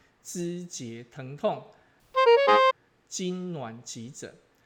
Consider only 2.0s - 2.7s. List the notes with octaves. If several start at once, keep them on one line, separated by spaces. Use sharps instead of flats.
C5
A#4
C#5
G#4 C5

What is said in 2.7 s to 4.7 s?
痉挛急者。